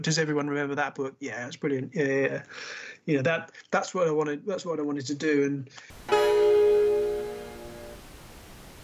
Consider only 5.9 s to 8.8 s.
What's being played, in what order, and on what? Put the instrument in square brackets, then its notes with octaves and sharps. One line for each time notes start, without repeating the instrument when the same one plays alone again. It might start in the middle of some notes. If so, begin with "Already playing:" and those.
[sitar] A#2 G#4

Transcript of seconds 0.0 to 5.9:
Does everyone remember that book? Yeah, it's brilliant. Yeah, yeah, you know that that's what I wanted. That's what I wanted to do, and